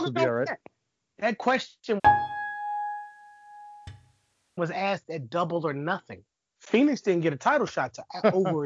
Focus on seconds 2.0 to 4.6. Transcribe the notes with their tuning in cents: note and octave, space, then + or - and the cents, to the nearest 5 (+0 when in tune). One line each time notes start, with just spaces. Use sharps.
G#5 -5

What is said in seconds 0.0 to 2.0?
would be all right. That, that question